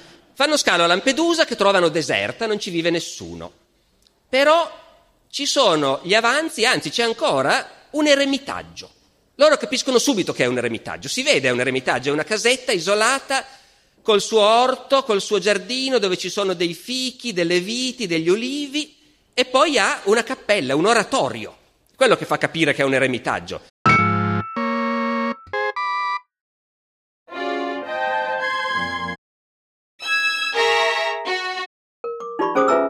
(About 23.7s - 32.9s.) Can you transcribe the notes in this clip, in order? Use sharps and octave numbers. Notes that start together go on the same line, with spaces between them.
A#2 D#3 G3 E6 C#7
G#2 F3
A#3 C#5
G#4 C5
B5 D6
C#4 F4 F#4 G#4 D5
C5 D#5 G5 A5 G6
C6 G#6
F2 A#2
E6 G#6
G#4 A#4 E5 A#5 C#6 B6
F#4
A#4
D6
D#4 F4 G4 D5 B5 C#6
C#4 G#4 C5 D6 D#6
F4 B4 E5 G#5 A#5 E6